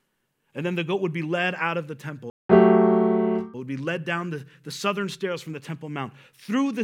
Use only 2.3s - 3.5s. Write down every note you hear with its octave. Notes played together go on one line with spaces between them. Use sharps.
F#3 A3 G4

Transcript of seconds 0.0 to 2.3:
And then the goat would be led out of the temple.